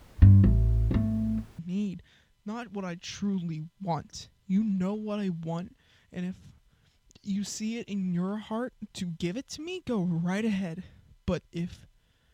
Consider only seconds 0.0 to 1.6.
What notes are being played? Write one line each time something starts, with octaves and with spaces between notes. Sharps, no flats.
G2
A1
G#1 A3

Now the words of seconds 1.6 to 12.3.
need, not what I truly want. You know what I want, and if you see it in your heart to give it to me, go right ahead. But if